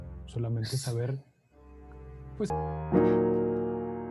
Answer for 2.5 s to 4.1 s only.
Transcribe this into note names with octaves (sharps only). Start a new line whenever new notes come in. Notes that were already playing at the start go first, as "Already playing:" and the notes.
Already playing: D#2 D#3 A#3 G#5
A#2 F#3 A#3 D#4